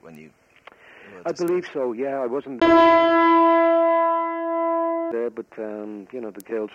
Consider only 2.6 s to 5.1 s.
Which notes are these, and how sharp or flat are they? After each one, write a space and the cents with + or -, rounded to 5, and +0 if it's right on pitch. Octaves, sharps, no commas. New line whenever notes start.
E4 +15